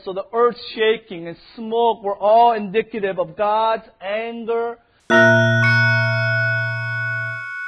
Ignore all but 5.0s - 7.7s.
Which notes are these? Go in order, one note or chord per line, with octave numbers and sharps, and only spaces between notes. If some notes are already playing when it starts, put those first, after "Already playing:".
A#2 E5 A#5 F6 F#6
C#6 C#7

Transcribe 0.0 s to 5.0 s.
So the earth shaking and smoke were all indicative of God's anger,